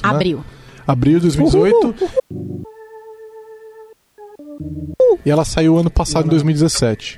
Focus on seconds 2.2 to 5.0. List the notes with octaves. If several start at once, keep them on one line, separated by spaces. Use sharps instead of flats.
G2 B2 D3 F3 F#3
A4
G#4
D4
E2 D3 D#3